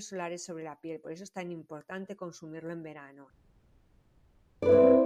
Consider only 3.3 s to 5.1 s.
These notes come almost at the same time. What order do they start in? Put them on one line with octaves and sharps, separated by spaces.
D5 B4 E4 C4